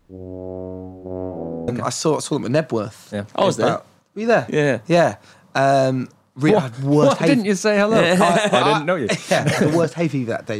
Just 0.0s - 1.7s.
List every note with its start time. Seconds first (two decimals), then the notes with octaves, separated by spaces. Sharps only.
0.10 F#2
1.03 F#2
1.33 E2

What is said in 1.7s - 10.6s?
um, Okay. I saw saw them at Knebworth. Yeah. I was there. About- Were you there? Yeah. Yeah. Um, really, I had worst Why hay- didn't you say hello? I, didn't know you. Yeah, the worst hay fever that day.